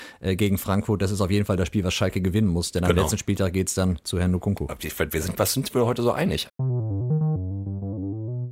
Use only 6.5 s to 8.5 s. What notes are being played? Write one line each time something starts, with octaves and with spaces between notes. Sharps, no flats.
C3
B2
A2
G2
B2
D#3
D#3
F#2
G2
G2
G2
A2
F#2
G2
A2
B2